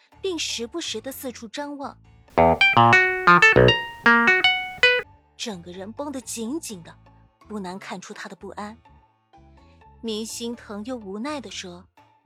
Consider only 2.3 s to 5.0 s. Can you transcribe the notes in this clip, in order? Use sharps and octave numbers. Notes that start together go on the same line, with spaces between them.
E2
G5
A#2
F#4
F3
A4
B1
A#5
A#3
F#4
F#5
B4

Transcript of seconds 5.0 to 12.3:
整个人绷得紧紧的，不难看出他的不安。明心疼又无奈的说